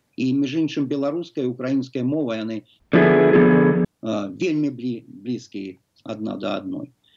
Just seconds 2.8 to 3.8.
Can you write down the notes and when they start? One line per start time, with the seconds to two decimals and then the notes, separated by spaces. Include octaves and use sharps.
2.93 D3 F3 B3 E4 G#4
3.33 D3 F3 B3 E4 G#4